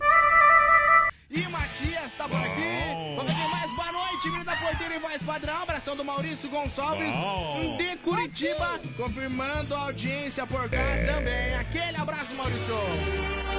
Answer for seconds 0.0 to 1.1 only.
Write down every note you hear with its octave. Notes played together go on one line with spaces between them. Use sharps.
D5
E5
D5
E5
D5
E5
D5
E5
D5
E5